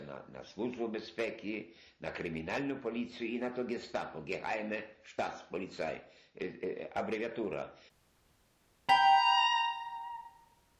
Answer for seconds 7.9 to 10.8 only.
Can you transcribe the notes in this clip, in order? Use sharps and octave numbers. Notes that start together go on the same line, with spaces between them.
G5 A#5 B5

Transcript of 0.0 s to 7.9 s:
на на службу безпеки, на кримінальну поліцію і на то гестапо, гехайме штатсполіцай, абревіатура.